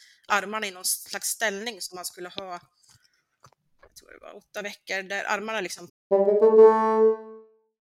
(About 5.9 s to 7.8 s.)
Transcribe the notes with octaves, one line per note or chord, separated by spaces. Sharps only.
G3
G#3
A3
A3